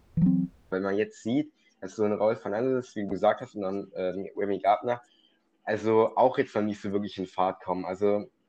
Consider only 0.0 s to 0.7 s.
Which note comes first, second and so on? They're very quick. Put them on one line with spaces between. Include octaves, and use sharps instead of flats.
E3 F#3 C4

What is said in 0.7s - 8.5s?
Wenn man jetzt sieht, dass so ein Rolf Fernandes, wie du gesagt hast, und dann äh, Remy Gardner, also auch jetzt noch nicht so wirklich in Fahrt kommen. Also